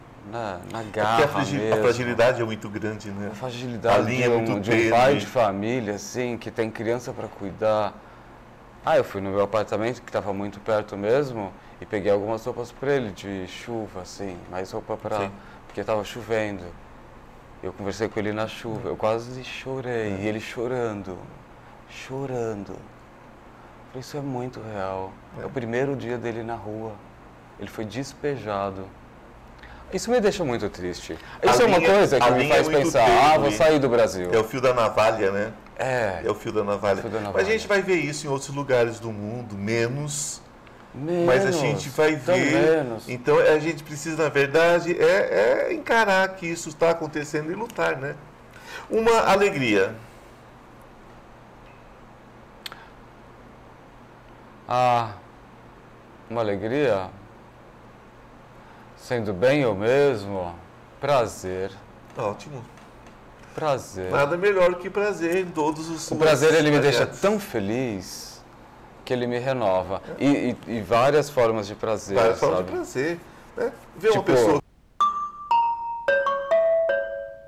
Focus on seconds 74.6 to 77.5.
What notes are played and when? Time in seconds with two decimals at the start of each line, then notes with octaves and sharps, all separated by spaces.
75.00 D6
75.51 A#5
76.08 C#5
76.26 C#6
76.51 E5
76.89 C#5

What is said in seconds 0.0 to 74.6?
na, na garra a, fragil, a, fragilidade é muito grande, né? A fragilidade a linha de, um, é muito de um pai de família, assim, que tem criança para cuidar. Ah, eu fui no meu apartamento, que estava muito perto mesmo, e peguei algumas roupas para ele, de chuva, assim, mais roupa para... Porque estava chovendo. Eu conversei com ele na chuva, eu quase chorei, é. e ele chorando, chorando. Falei, isso é muito real. É. é o primeiro dia dele na rua. Ele foi despejado. Isso me deixa muito triste. Isso a é uma linha, coisa que me faz é pensar, tênue. ah, vou sair do Brasil. É o fio da navalha, né? É. É o fio da navalha. Fio da navalha. Mas a gente vai ver isso em outros lugares do mundo, menos. Menos, mas a gente vai ver. Menos. Então a gente precisa, na verdade, é, é encarar que isso está acontecendo e lutar, né? Uma alegria. Ah, uma alegria? Sendo bem eu mesmo, prazer. Ótimo. Prazer. Nada melhor que prazer em todos os O prazer ele me deixa tão feliz que ele me renova. E, e, e, várias formas de prazer. Várias formas de prazer. Né? Ver tipo, uma pessoa